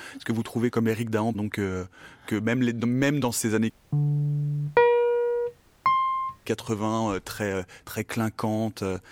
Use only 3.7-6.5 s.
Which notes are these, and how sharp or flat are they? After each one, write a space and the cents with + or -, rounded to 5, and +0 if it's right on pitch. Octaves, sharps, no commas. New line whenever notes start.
D3 -10
A#4 +45
C6 +15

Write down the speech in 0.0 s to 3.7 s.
Est-ce que vous trouvez comme Eric Dahan donc que même les, même dans ces années